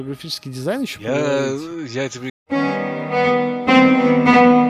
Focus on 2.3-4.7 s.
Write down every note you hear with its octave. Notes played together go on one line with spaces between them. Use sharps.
D#3 G3 B3 C#4
B3
D#3 G3 B3 C4
B3
B3